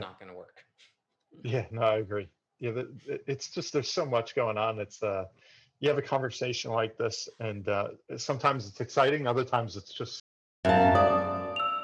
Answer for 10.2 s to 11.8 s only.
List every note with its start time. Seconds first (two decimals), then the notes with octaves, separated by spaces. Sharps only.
10.65 F#2 E5 F5 A5
10.95 D5 D#6
11.56 E6 F7